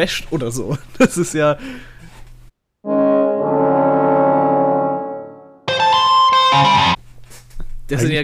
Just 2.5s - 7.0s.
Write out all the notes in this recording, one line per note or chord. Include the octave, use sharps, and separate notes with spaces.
D#3 G#3 C#4
F2 A2 D3 F#3 C#4
C5
A5
C6
C5
C#3
G3
F2